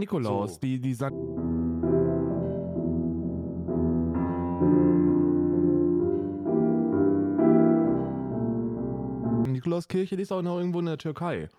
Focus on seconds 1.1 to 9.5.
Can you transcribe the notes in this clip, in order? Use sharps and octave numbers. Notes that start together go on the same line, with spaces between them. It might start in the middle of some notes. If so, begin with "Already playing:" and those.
Already playing: E2 C3 E3
E2
C3 E3
F1
E2 E3
F1
E2 E3
F2
D3 F3
F2
D3 F3
G2
E3 A#3 E4 G4
G2
E3 A#3 E4 G4
C2
A#2 A3
C2
A#2 A3